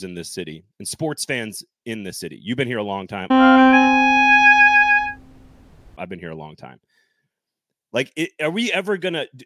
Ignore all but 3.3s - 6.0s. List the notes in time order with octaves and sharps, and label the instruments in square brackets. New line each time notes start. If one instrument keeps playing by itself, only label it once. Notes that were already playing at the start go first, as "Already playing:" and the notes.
Already playing: [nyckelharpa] C4
[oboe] F5
G5
G#5